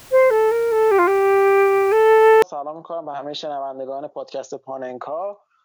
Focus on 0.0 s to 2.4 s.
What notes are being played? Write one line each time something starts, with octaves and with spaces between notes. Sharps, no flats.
C5
A4
A#4
A4
G4
F4
G4
A4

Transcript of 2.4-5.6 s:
سلام می‌کنم به همه شنوندگان پادکست پاننکا.